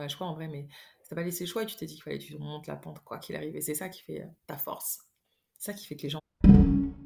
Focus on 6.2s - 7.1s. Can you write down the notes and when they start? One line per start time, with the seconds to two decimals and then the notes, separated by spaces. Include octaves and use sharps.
6.44 G3
6.49 D3
6.54 C#4